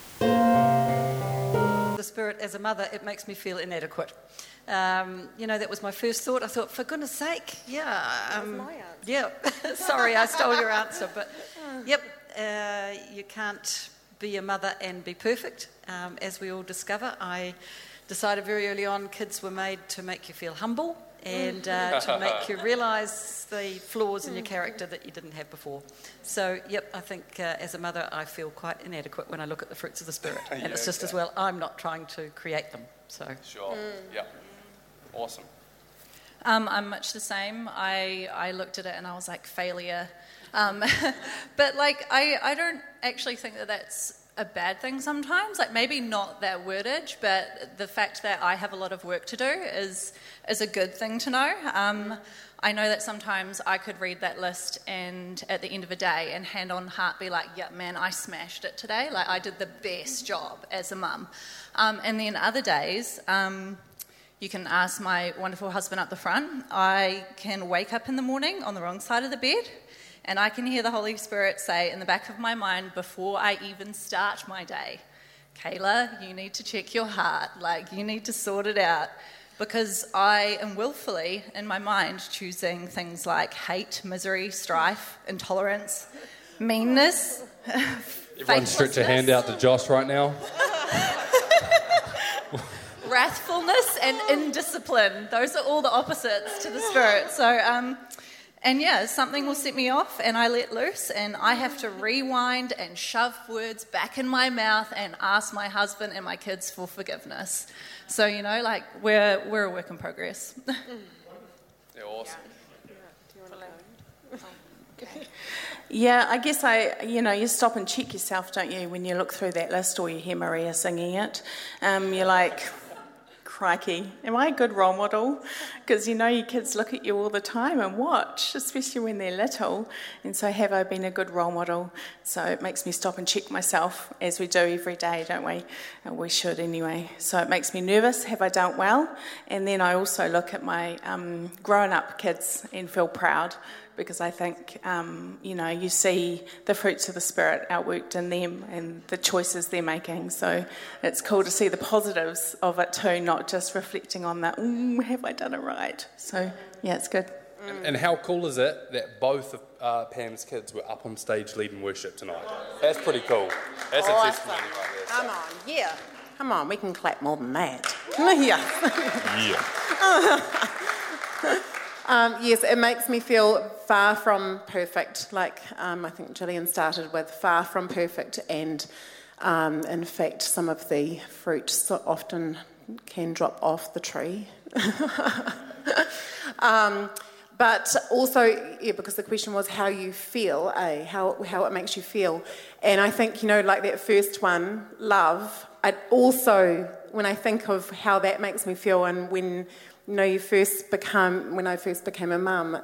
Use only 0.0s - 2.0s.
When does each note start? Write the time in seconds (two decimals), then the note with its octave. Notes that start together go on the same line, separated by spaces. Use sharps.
0.21 A#3 C5
0.55 C3
0.88 C3
1.21 G3
1.54 G#3 A#4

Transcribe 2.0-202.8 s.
the Spirit as a mother, it makes me feel inadequate. Um, you know, that was my first thought. I thought, for goodness sake, yeah. Um, my answer. Yeah. Sorry, I stole your answer, but yep, uh, you can't be a mother and be perfect. Um, as we all discover, I decided very early on kids were made to make you feel humble and uh, to make you realise the flaws in your character that you didn't have before. So, yep, I think uh, as a mother, I feel quite inadequate when I look at the fruits of the Spirit. And it's Yeah, just as well, I'm not trying to create them. So, Sure. Yeah. Awesome. Um, I'm much the same. I, I looked at it and I was like, failure. Um, but like, I, I don't actually think that that's a bad thing sometimes. Like, maybe not that wordage, but the fact that I have a lot of work to do is, is a good thing to know. Um, I know that sometimes I could read that list and at the end of a day and hand on heart be like, yeah, man, I smashed it today. Like, I did the best job as a mum. Um, and then other days, um, you can ask my wonderful husband up the front. I can wake up in the morning on the wrong side of the bed, and I can hear the Holy Spirit say in the back of my mind before I even start my day, Kayla, you need to check your heart. Like, you need to sort it out. Because I am willfully, in my mind, choosing things like hate, misery, strife, intolerance, meanness. Everyone stretch a hand out to Josh right now. wrathfulness and indiscipline. Those are all the opposites to the spirit. So, um, and yeah, something will set me off and I let loose, and I have to rewind and shove words back in my mouth and ask my husband and my kids for forgiveness. So, you know, like we're, we're a work in progress. Yeah, awesome. Yeah, I guess I, you know, you stop and check yourself, don't you, when you look through that list or you hear Maria singing it. Um, you're like, crikey, am I a good role model? Because you know your kids look at you all the time and watch, especially when they're little. And so, have I been a good role model? So it makes me stop and check myself, as we do every day, don't we? And we should anyway. So it makes me nervous. Have I done well? And then I also look at my um, grown up kids and feel proud because I think, um, you know, you see the fruits of the Spirit outworked in them and the choices they're making. So it's cool to see the positives of it too, not just reflecting on that, mm, have I done it right? So, yeah, it's good. And, and how cool is it that both of uh, Pam's kids were up on stage leading worship tonight? That's pretty cool. That's a Awesome. testimony right there. Come on, yeah. Come on, we can clap more than that. yeah. Yeah. Um, yes, it makes me feel far from perfect. Like um, I think Gillian started with far from perfect, and um, in fact, some of the fruit so often can drop off the tree. um, but also, yeah, because the question was how you feel, eh? How, how it makes you feel. And I think, you know, like that first one, love, I also, when I think of how that makes me feel and when, you know, you first become, when I first became a mum